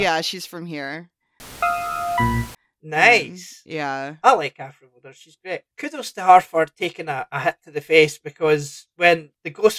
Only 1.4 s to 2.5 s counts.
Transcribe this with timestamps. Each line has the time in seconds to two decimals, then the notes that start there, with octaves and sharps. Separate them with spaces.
1.62 F5 D#6 E6
2.18 B1 A#2 B5